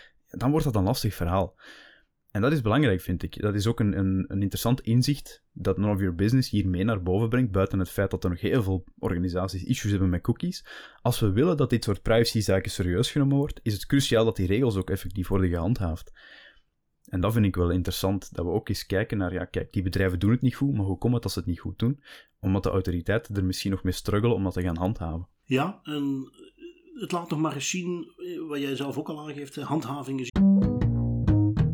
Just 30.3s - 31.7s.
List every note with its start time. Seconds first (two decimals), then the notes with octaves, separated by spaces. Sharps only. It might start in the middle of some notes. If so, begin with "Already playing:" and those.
30.36 G3
30.62 G#2 B3
30.81 A#1
31.27 G#2 D#4
31.57 D#1 D#3